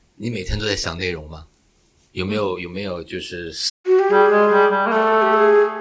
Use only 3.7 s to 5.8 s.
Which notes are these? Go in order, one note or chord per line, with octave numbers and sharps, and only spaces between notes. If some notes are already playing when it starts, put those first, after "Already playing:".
F#4
G4
G3 G#4
G#3
G3
G3
A#3
A3 A4
G4
A4
G#4